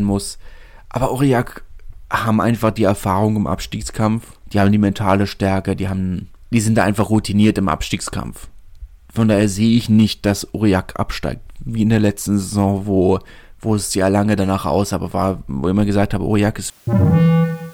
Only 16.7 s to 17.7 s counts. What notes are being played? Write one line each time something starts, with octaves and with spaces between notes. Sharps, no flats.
A#2
G3
F#2
D#3
E3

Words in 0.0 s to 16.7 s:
muss. Aber Aurillac haben einfach die Erfahrung im Abstiegskampf, die haben die mentale Stärke, die haben, die sind da einfach routiniert im Abstiegskampf. Von daher sehe ich nicht, dass Aurillac absteigt, wie in der letzten Saison, wo wo es ja lange danach aus, aber war, wo ich immer gesagt habe, Aurillac ist